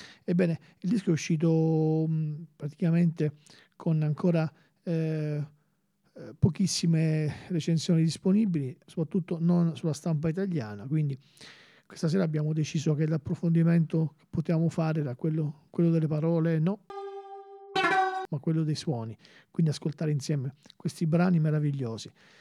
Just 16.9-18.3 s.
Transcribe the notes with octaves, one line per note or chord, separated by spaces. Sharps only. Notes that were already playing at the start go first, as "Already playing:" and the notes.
Already playing: G4
F#4
E4
F#4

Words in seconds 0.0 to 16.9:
Ebbene, il disco è uscito mh, praticamente con ancora eh, eh, pochissime recensioni disponibili, soprattutto non sulla stampa italiana, quindi questa sera abbiamo deciso che l'approfondimento che potevamo fare era quello, quello delle parole, no,